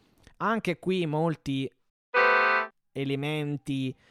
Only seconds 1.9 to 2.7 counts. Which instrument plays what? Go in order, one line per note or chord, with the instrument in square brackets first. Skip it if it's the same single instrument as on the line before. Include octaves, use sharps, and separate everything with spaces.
[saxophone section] A3 B3 G4 B4 C5